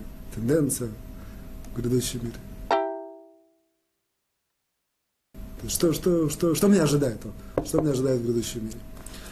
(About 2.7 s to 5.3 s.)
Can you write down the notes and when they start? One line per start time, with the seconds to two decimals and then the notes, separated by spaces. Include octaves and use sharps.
2.71 E4 G4 A#5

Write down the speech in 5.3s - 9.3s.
Что, что, что, что меня ожидает? Что меня ожидает в грядущем мире?